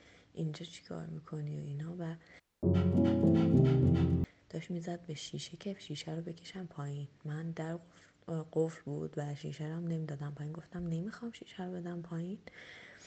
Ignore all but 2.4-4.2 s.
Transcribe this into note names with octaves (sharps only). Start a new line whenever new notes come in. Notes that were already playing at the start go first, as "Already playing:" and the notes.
F#2 C#3 F3
B2 G#3 C#4 E4
G2 E3 A3 C4
C2 C3 D#3
F2 C3 E3